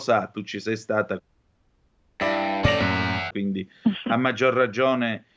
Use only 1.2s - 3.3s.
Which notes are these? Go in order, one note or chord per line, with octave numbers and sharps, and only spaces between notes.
G2 E4 D5
F#2 A#2 D#3 C#4 A4 D5 A#6 F7
F#2 A2 A#3 E5 F#5